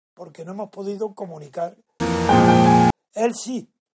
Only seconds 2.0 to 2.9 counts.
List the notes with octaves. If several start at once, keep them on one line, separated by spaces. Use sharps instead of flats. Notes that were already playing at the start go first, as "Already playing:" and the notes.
Already playing: F2 E3 A#3
A#2 F3 G#3 G5
G5
G#5